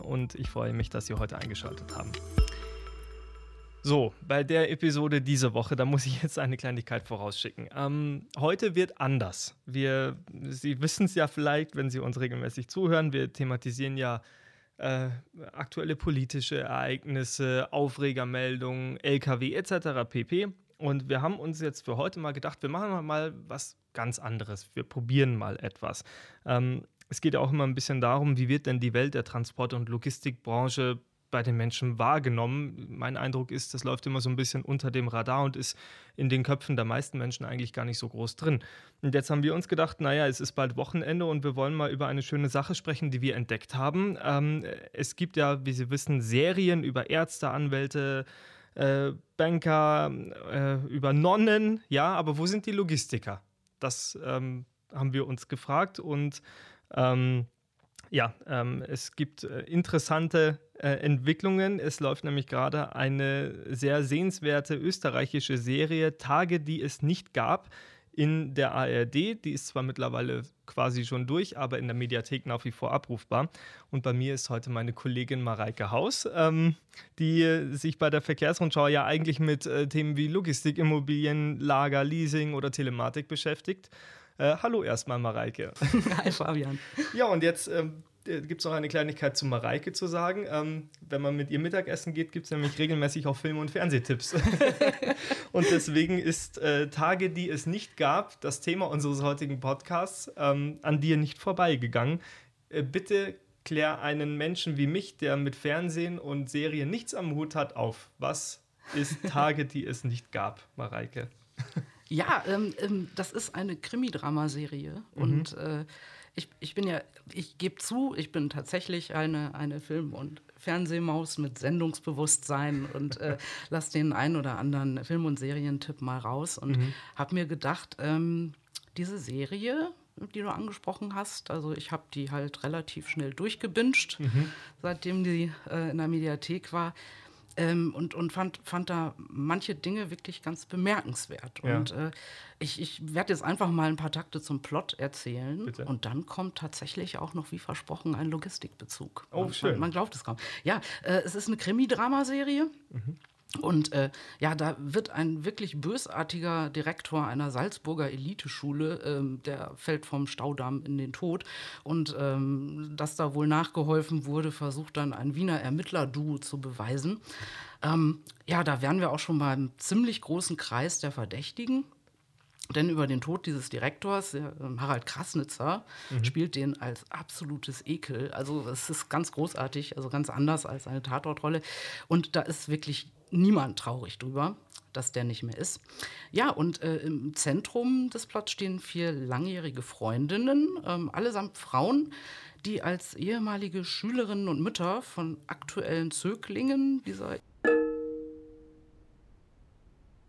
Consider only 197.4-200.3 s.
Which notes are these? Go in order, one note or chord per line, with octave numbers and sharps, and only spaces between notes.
D#4 A#4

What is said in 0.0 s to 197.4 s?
und ich freue mich, dass Sie heute eingeschaltet haben. So, bei der Episode diese Woche, da muss ich jetzt eine Kleinigkeit vorausschicken. Ähm, heute wird anders. Wir, Sie wissen es ja vielleicht, wenn Sie uns regelmäßig zuhören, wir thematisieren ja äh, aktuelle politische Ereignisse, Aufregermeldungen, LKW etc. pp. Und wir haben uns jetzt für heute mal gedacht, wir machen mal was ganz anderes. Wir probieren mal etwas. Ähm, es geht ja auch immer ein bisschen darum, wie wird denn die Welt der Transport- und Logistikbranche bei den Menschen wahrgenommen. Mein Eindruck ist, das läuft immer so ein bisschen unter dem Radar und ist in den Köpfen der meisten Menschen eigentlich gar nicht so groß drin. Und jetzt haben wir uns gedacht, naja, es ist bald Wochenende und wir wollen mal über eine schöne Sache sprechen, die wir entdeckt haben. Ähm, es gibt ja, wie Sie wissen, Serien über Ärzte, Anwälte, äh, Banker, äh, über Nonnen, ja, aber wo sind die Logistiker? Das ähm, haben wir uns gefragt und ähm, ja, ähm, es gibt äh, interessante äh, Entwicklungen. Es läuft nämlich gerade eine sehr sehenswerte österreichische Serie, Tage, die es nicht gab in der ARD. Die ist zwar mittlerweile quasi schon durch, aber in der Mediathek nach wie vor abrufbar. Und bei mir ist heute meine Kollegin Mareike Haus, ähm, die sich bei der Verkehrsrundschau ja eigentlich mit äh, Themen wie Logistik, Immobilien, Lager, Leasing oder Telematik beschäftigt. Äh, hallo erstmal, Mareike. Hi, Fabian. Ja, und jetzt ähm, äh, gibt es noch eine Kleinigkeit zu Mareike zu sagen. Ähm, wenn man mit ihr Mittagessen geht, gibt es nämlich regelmäßig auch Film- und Fernsehtipps. und deswegen ist äh, Tage, die es nicht gab, das Thema unseres heutigen Podcasts, ähm, an dir nicht vorbeigegangen. Äh, bitte klär einen Menschen wie mich, der mit Fernsehen und Serien nichts am Hut hat, auf. Was ist Tage, die es nicht gab, Mareike? Ja, ähm, ähm, das ist eine Krimi-Dramaserie mhm. und äh, ich, ich bin ja, ich gebe zu, ich bin tatsächlich eine, eine Film- und Fernsehmaus mit Sendungsbewusstsein und äh, lass den einen oder anderen Film- und Serientipp mal raus und mhm. habe mir gedacht, ähm, diese Serie, die du angesprochen hast, also ich habe die halt relativ schnell durchgebinscht, mhm. seitdem die äh, in der Mediathek war ähm, und, und fand, fand da manche Dinge wirklich ganz bemerkenswert. Ja. Und äh, ich, ich werde jetzt einfach mal ein paar Takte zum Plot erzählen. Bitte? Und dann kommt tatsächlich auch noch, wie versprochen, ein Logistikbezug. Oh, man, schön. Man, man glaubt es kaum. Ja, äh, es ist eine Krimi-Dramaserie. Mhm. Und äh, ja, da wird ein wirklich bösartiger Direktor einer Salzburger Eliteschule, ähm, der fällt vom Staudamm in den Tod. Und ähm, dass da wohl nachgeholfen wurde, versucht dann ein Wiener Ermittler-Duo zu beweisen. Ähm, ja, da wären wir auch schon beim ziemlich großen Kreis der Verdächtigen. Denn über den Tod dieses Direktors, der, äh, Harald Krasnitzer, mhm. spielt den als absolutes Ekel. Also es ist ganz großartig, also ganz anders als eine Tatortrolle. Und da ist wirklich niemand traurig drüber, dass der nicht mehr ist. Ja, und äh, im Zentrum des Plots stehen vier langjährige Freundinnen, ähm, allesamt Frauen, die als ehemalige Schülerinnen und Mütter von aktuellen Zöglingen dieser